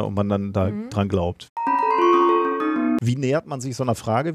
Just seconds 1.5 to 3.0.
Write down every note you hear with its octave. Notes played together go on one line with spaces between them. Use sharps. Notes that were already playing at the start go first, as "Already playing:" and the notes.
A#5
C#4 B5
A#5
A4
C6
F4 C#6
C#4 D#6
A4
C#4
D#4 D#6
B3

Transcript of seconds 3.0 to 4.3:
Wie nähert man sich so einer Frage?